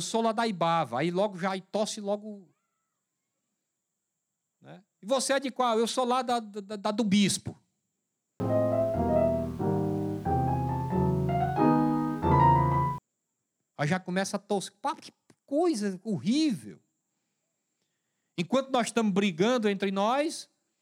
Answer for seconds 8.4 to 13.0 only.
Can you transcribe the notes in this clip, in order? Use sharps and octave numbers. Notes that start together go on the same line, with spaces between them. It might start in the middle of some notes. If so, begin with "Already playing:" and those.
Already playing: A2 F3 G#3 C4
D#5
E5
E2 B2 G3 A#3 F5
D#5
E5
G#2 D#3 G3 A#3 F#5
E2 C3 F3 G#3 G5
G#5
A5
E2 C#3 F#3 A5
F5
F#5
D#3 G#3 B3 D#4 G#5
E2 C#3 F3 A#3 A5
B5
A#5
B5
B5